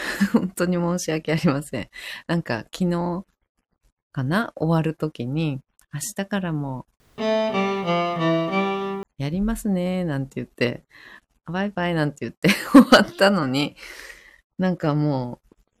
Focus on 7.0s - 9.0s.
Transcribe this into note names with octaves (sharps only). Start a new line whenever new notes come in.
A3
G3
F3
E3
G3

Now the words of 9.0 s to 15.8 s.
やりますね、なんて言って、バイバイなんて言って 終わったのに、なんかも